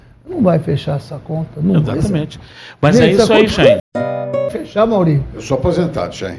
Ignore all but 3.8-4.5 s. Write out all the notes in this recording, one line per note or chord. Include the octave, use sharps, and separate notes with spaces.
C3 D#3 G3 B3 D#5 F5
C#5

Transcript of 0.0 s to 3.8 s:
não vai fechar essa conta. Não vai. Exatamente. Mas Gente, é isso aí, conta Vai Chay.